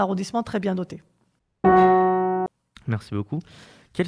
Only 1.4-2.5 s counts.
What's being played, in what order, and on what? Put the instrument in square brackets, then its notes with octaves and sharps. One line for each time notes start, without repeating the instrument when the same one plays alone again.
[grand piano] F#3 F#4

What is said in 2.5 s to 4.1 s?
Merci beaucoup. Quels